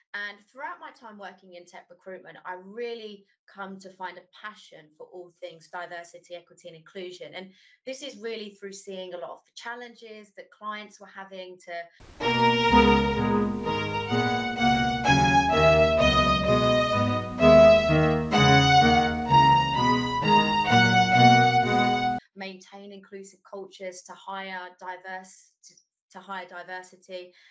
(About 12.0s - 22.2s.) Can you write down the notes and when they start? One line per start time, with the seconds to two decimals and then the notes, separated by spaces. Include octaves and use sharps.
12.22 B2 A#3 A#4
12.69 C#2 C#3 G#3 B3
13.16 A#2 G#3 B3
13.64 G#2 D#3 G#3 A#4
14.10 A#2 G#3 B3 F#5
14.58 C#2 B2 A#3 F#5
15.05 D#2 C#3 F#3 G#5
15.52 D#2 D#3 A#3 E5
15.98 C#2 B2 F#3 B3 D#5
16.46 B2 G#3 B3 D#5
16.92 G#2 F#3 B3
17.40 D#2 D#3 G#3 B3 E5
17.87 D#2 D#3 A#3
18.33 E2 C#3 G#3 F#5
18.81 D#2 D#3 A#3
19.28 C#2 C#3 E3 A#5
19.75 B2 G#3 B3 B5
20.22 E2 D#3 G#3 A#5
20.69 A#2 F#3 A#3 F#5
21.16 B2 A#3 F#5
21.64 B2 G#3 B3 F#5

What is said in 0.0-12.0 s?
And throughout my time working in tech recruitment, I really come to find a passion for all things diversity, equity, and inclusion. And this is really through seeing a lot of the challenges that clients were having to